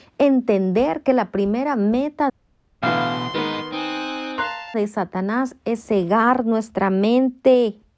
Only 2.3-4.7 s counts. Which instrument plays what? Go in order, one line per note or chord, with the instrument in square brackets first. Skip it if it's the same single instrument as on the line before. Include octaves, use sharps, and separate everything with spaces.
[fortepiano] A1 D3 E3 [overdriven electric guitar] B2 [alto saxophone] F5 [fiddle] C6
[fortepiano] D#3 B3 [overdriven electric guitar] G#3 D#4 [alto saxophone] B4
[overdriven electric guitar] C4 [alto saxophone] D#4 [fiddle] G#5 F#6
[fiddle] F5 A5 [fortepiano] A#5 C6 F#6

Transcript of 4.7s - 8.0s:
de Satanás es cegar nuestra mente,